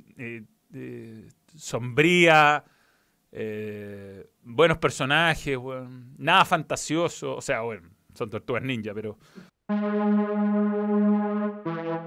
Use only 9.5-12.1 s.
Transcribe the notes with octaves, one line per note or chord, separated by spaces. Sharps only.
G#3
E3